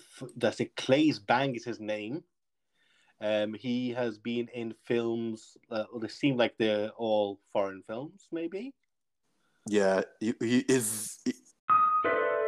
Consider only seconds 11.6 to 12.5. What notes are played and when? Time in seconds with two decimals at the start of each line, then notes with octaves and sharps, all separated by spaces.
11.70 D#6
12.04 A4 B4 C5 D5 E5